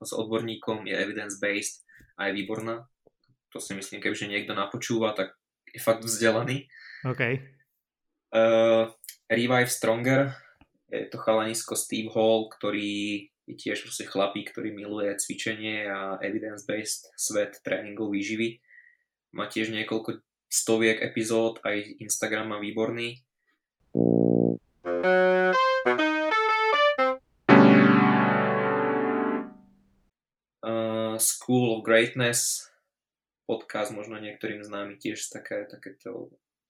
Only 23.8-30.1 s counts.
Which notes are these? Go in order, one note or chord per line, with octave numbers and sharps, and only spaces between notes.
A#1
F2
F#3
C5
B2
D#4
A4
A4
D5
C4
B2 D3 G3 A3 C#4 F#4